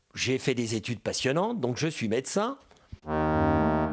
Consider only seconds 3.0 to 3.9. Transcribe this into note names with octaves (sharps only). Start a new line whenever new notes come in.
D#2
F#2
A3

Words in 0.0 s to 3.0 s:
j'ai fait des études passionnantes, donc je suis médecin.